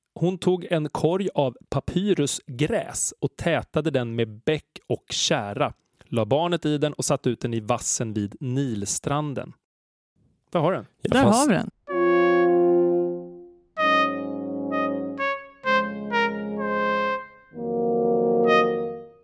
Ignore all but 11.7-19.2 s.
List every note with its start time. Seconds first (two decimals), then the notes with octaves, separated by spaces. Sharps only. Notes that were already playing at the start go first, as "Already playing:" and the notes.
11.90 F3 C4 F4 C#5
13.78 G#2 F#3 C#4 D#5
14.72 D#5
15.19 C#5
15.65 F2 C#3 G#3 C5
16.12 A#4
16.59 C5
17.53 F2 D#3 F#3 A#3
18.47 D#5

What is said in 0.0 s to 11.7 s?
hon tog en korg av papyrusgräs och tätade den med bäck och kära, la barnet i den och satte ut den i vassen vid Nilstranden. Där har den. Jag Där fast- har vi den.